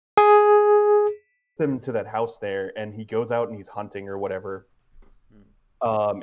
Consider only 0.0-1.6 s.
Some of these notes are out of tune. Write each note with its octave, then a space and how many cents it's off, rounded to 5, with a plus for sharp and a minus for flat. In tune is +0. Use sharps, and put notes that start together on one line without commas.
G#4 +5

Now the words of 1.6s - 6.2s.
them to that house there, and he goes out and he's hunting or whatever. Um,